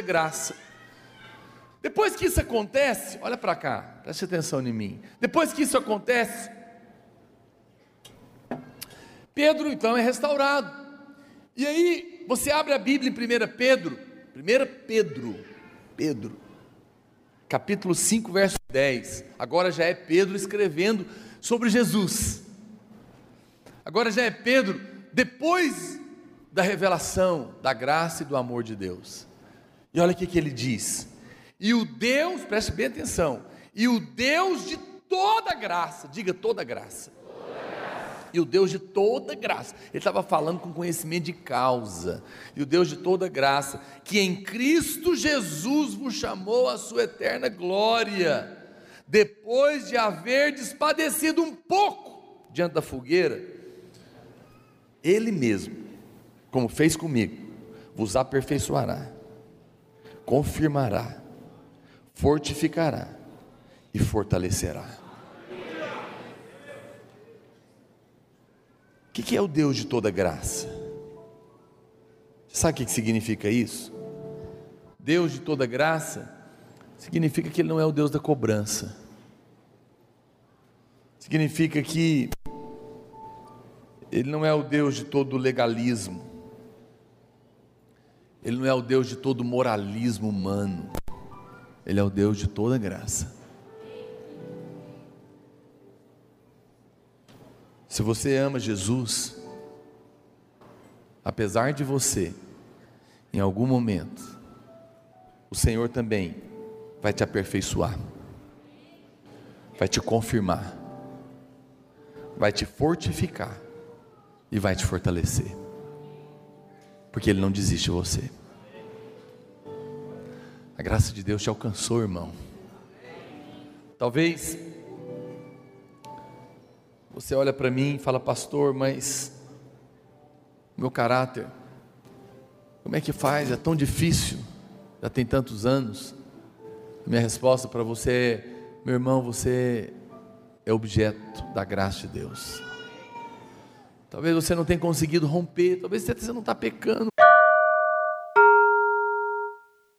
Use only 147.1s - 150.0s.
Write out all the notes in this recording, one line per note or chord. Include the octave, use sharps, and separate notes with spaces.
D#5 F5 D6 F#6
G#4 A#5 F6